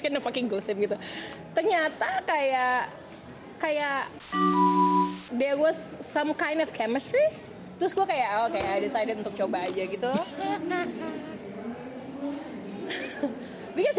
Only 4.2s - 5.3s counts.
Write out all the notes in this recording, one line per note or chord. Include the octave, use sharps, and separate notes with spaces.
F#3 D4 F#4 D6
B5
B5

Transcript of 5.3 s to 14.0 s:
there was some kind of chemistry. Terus gue kayak oke I decided untuk coba aja gitu because